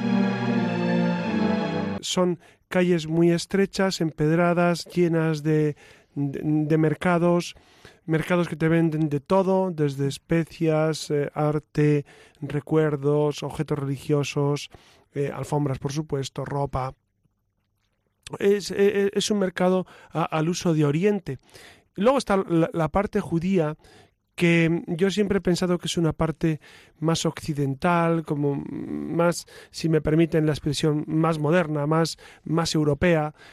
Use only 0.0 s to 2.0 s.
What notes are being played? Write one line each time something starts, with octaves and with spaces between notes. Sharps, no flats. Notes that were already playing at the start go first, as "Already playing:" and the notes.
Already playing: B2 G3 A#3 G#5
A#2 F3 A#3 A5
G2 E3 A3 G#5
G2